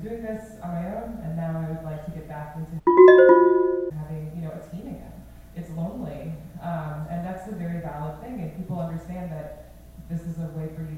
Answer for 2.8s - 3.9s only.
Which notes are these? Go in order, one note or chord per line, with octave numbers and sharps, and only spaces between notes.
F4
F#4
D#5
C5
F4